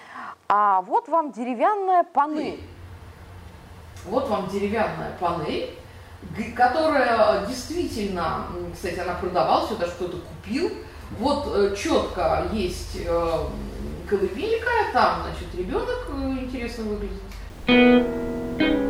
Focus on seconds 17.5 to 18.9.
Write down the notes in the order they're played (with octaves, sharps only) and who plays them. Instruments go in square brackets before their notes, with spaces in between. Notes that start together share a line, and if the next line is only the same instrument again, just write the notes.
[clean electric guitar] E2 B2 A#3 E4 [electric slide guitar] B3
[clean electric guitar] C#3 G#3 C#4 G4 B4 [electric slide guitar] D#4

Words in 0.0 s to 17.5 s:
а вот вам деревянная панель. Вот вам деревянная панель, которая действительно, кстати, она продавалась, сюда что-то купил. Вот э, четко есть колыбелька, там, значит, ребенок э, интересно выглядит.